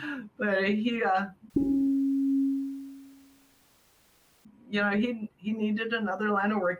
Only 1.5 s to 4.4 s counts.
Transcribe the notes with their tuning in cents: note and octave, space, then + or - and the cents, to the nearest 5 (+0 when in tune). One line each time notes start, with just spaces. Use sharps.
C#4 -25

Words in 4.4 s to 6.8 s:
you know, he he needed another line of work.